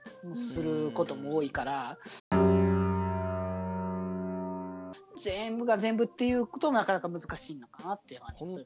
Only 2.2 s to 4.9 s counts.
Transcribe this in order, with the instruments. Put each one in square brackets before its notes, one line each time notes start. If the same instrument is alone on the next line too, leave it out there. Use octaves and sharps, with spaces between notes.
[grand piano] F#2 G3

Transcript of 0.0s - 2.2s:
することも多いから、